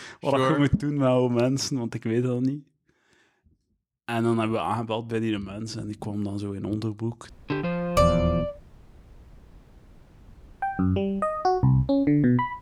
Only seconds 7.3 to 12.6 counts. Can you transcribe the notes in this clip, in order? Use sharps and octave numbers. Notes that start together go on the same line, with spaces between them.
D3 G4
F3 C5
D#1 E2 D5
G5
F#2
G3
D#5
F#4
C2
C#4
D3
B2
B5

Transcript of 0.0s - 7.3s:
Wat Sure. je moet doen met oude mensen, want ik weet dat niet. En dan hebben we aangebeld bij die mensen en die kwam dan zo in onderbroek